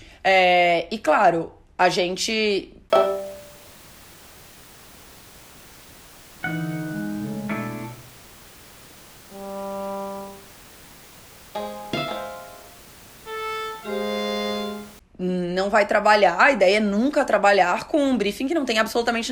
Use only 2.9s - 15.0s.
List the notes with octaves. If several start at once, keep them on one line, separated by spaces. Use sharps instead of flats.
G3 E5
D3 E3 D#4 F#5
E2 G#3
C#3 A3
B2 A3 D4 E4
G3
G#3 G#4 C5
E5 F5
G#3 C5
A4
G#3 G4 C5 F5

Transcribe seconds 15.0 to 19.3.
não vai trabalhar, a ideia é nunca trabalhar com um briefing que não tem absolutamente